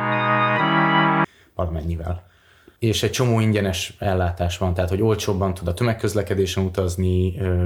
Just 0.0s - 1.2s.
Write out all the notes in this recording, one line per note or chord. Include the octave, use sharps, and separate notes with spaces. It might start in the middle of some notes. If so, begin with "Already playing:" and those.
Already playing: B2 G#3 D#4
D#6
D#3 G3 C#4 E4 B5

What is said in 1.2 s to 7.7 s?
valamennyivel és egy csomó ingyenes ellátás van, tehát hogy olcsóbban tud a tömegközlekedésen utazni,